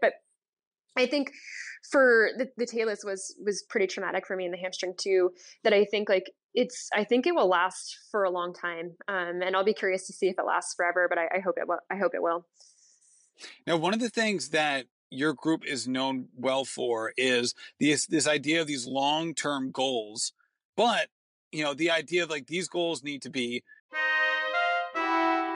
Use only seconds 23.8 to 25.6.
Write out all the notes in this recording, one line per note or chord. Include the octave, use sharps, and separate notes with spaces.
D#4 C5 D#5
F5
E4 F#4 G4 E5